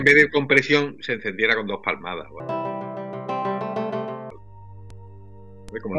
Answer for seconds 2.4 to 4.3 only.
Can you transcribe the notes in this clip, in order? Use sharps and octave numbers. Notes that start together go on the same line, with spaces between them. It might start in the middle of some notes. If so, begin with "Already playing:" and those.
Already playing: C3 E3 D5
G3 E4
G3
C3
G3
C3
G3 C4
C3 G3
G3 A3
C3 A3
C3 A3
C3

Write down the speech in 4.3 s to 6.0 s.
algo. Como